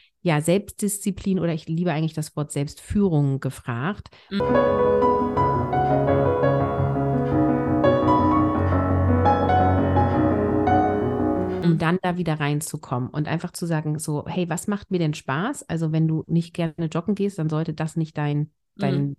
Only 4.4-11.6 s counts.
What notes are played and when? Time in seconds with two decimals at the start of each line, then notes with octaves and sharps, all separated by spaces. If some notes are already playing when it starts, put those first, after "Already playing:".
Already playing: C#2 B4
4.49 B3
4.55 C#5
4.66 G#3
4.79 B4
4.84 G#3
5.02 B3 B5
5.20 B3
5.36 C#2 B5
5.54 B2
5.73 C#2 F#5
5.90 C#3 D#5
6.07 C#2 C#5
6.24 C#2 B4
6.42 C#3 C#5
6.60 C#2
6.78 C#2
6.95 C#3
7.13 B3
7.31 B1
7.48 B3
7.66 B1
7.84 B2 C#5
8.02 B1
8.08 B5
8.19 B1
8.31 B1 C#6
8.55 F#1
8.72 F#2
8.90 F#1
9.08 B3
9.25 F#2 G#5
9.42 F#1
9.49 F#5
9.60 F#2
9.78 F#1
9.95 B2 G#5
10.14 B1
10.31 G#3
10.48 B1
10.67 B1 F#5
10.84 G#3
11.01 B2
11.19 B1
11.36 F#3